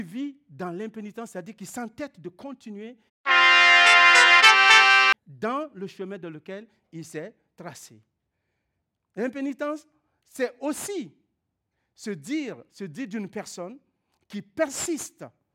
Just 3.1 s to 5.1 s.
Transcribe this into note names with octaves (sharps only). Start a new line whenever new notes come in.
G3 C4 F4
A4
B4
C4 G4 A4
A4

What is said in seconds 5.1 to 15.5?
dans le chemin dans lequel il s'est tracé. L'impénitence, c'est aussi se dire, se dire d'une personne qui persiste